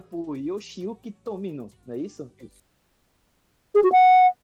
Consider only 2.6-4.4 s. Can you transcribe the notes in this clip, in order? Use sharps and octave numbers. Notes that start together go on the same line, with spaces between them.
G#4
F#4
F#5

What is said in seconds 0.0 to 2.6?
por Yoshiyuki Tomino, não é? Isso.